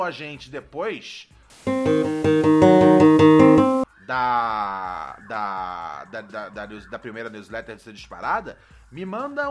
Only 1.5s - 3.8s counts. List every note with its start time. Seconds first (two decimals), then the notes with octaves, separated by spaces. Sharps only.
1.67 C4
1.86 D#3
2.04 D#3
2.24 D#3
2.44 D#3
2.62 F#3
2.81 D#3
3.00 D#3
3.19 D#3
3.39 C4
3.58 C4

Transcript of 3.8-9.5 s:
da da, da, da, da, da primeira newsletter ser disparada, me manda